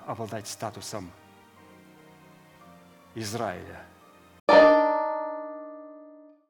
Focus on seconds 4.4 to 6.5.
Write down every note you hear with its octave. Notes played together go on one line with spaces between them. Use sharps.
D4 D#4 A#4 D5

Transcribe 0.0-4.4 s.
обладать статусом Израиля.